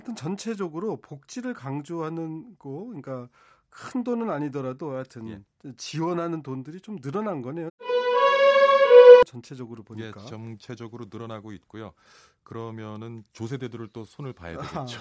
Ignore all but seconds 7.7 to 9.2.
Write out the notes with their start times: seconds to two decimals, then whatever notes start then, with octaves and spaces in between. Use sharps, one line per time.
7.85 B4
8.19 C#5
8.88 B4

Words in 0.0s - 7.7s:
하여튼 전체적으로 복지를 강조하는 거, 그러니까 큰 돈은 아니더라도 하여튼 예. 지원하는 돈들이 좀 늘어난 거네요.